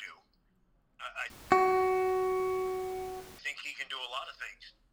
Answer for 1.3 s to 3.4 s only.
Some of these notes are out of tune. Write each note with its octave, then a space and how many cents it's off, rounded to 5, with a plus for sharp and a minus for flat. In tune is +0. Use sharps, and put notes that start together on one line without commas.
F#4 +15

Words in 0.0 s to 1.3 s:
do. I